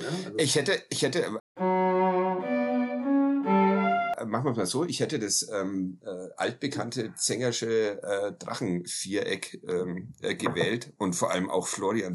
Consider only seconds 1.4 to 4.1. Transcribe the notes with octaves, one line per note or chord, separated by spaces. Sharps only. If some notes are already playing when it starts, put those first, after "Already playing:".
F#3
B3 D5
C#4
G3 A4
F5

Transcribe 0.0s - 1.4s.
Ja? Also ich hätte, ich hätte,